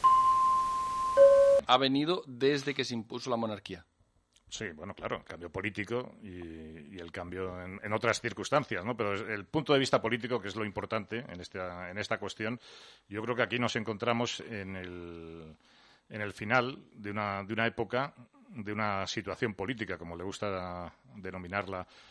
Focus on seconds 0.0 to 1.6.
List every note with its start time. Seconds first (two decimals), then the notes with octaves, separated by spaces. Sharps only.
0.04 C6
1.17 C#5